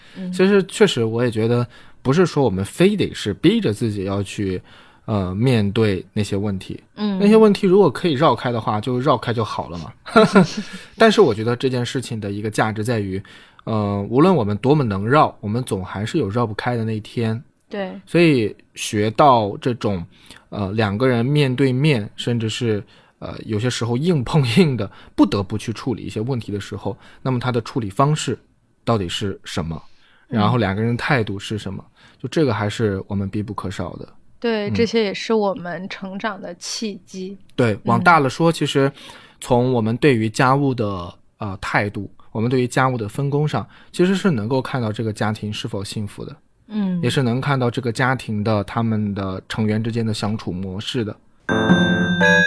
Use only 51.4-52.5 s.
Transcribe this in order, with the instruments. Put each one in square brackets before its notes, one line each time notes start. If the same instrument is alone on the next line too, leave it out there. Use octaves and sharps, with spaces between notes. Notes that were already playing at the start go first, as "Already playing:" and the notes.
[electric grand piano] F2 A2 [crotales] G6
[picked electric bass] G1 F3 F#3 [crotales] G6
[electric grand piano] B4 D5 A5 [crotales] G6 G#6 D#7